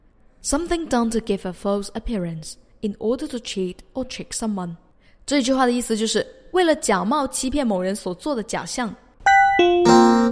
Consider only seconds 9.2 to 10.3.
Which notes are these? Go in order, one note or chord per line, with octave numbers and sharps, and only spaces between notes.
G5 F#6 B6
F4
A#3 C4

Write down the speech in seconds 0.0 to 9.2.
something done to give a false appearance in order to cheat or trick someone。这句话的意思就是为了假冒欺骗某人所做的假象。